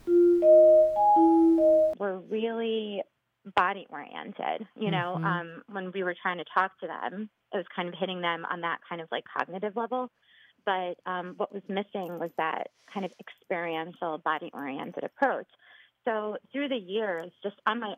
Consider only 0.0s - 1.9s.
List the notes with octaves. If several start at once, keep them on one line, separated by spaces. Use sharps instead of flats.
F4
D#5
G#5
E4
D#5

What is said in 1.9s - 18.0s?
were really body oriented. You know, mm-hmm. um, when we were trying to talk to them, it was kind of hitting them on that kind of like cognitive level. But um, what was missing was that kind of experiential, body oriented approach so through the years, just on my